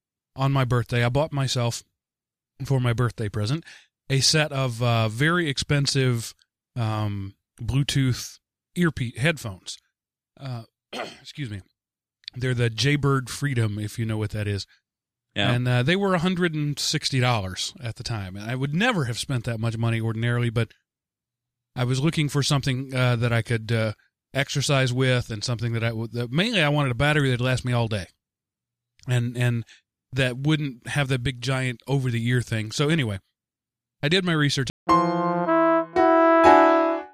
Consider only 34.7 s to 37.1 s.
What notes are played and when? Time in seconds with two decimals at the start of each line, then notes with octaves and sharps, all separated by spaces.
34.89 E3 F3 C6
35.47 E4
35.96 E4 F#4
36.44 D4 F#4 G#5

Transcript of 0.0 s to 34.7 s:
on my birthday, I bought myself for my birthday present a set of uh, very expensive um, Bluetooth earpiece headphones. Uh, excuse me. They're the Jaybird Freedom, if you know what that is. yeah. And uh, they were $160 at the time. And I would never have spent that much money ordinarily, but I was looking for something uh, that I could uh, exercise with and something that I would, that mainly I wanted a battery that'd last me all day. And, and that wouldn't have that big giant over the ear thing. So anyway, I did my research.